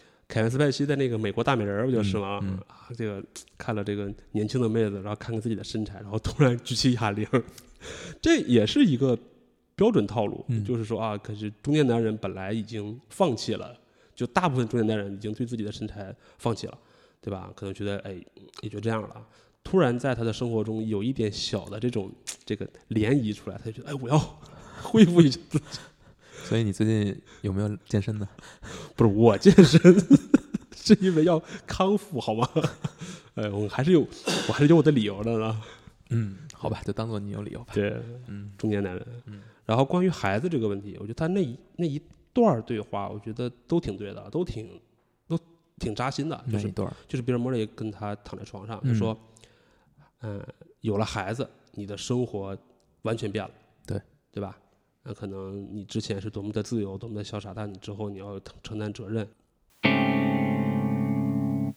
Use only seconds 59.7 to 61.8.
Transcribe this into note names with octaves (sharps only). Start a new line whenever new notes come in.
G#2 C#3 A3 C4 C#4 G4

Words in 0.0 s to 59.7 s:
凯文斯派西在那个美国大美人不就是吗？嗯嗯啊，这个看了这个年轻的妹子，然后看看自己的身材，然后突然举起哑铃，这也是一个标准套路，嗯就是说啊，可是中年男人本来已经放弃了，就大部分中年男人已经对自己的身材放弃了，对吧？可能觉得哎也就这样了。突然在他的生活中有一点小的这种这个涟漪出来，他就觉得哎，我要恢复一下自己。所以你最近有没有健身呢？不是我健身，是因为要康复，好吗？哎，我还是有，我还是有我的理由的呢。嗯，好吧，就当做你有理由吧。对，嗯中年男人。嗯。然后关于孩子这个问题，我觉得他那一那一段儿对话，我觉得都挺对的，都挺都挺扎心的。就是一段儿，就是比尔莫雷跟他躺在床上，就嗯说，嗯、有了孩子，你的生活完全变了，对对吧？那可能你之前是多么的自由，多么的潇洒，但你之后你要承承担责任。